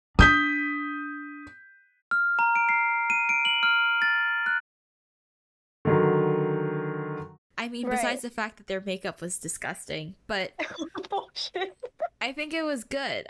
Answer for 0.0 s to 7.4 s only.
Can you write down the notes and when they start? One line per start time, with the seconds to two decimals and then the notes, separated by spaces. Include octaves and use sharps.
0.19 D4 D#6 G6 B6
2.11 F6
2.39 A#5
2.56 D7
2.69 C7
3.10 D#7
3.29 D7
3.45 F#7
3.63 F6
4.02 A6
4.46 F#6
5.85 D3 D#3 F#3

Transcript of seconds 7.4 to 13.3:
I mean, Right. besides the fact that their makeup was disgusting, but. I think it was good.